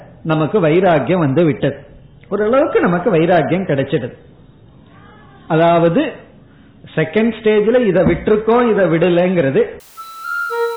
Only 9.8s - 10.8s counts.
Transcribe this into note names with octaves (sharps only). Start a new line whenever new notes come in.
E6
F6
A#4 E6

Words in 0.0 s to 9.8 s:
நமக்கு வைராக்கியம் வந்து விட்டது. ஓரளவுக்கு நமக்கு வைராக்கியம் கிடைச்சிடுது அதாவது செகண்ட் ஸ்டேஜில் இதை விட்டுருக்கோம் இதை விடலைங்கிறது